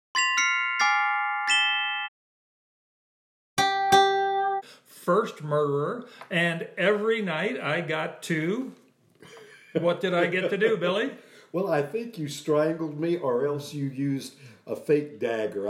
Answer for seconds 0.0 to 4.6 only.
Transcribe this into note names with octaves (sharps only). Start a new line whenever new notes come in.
C6 A6 B6 F7
F6 C7 C#7
G#5 D6 F6 A6 C7
A6 B6 E7 G7
G4
G4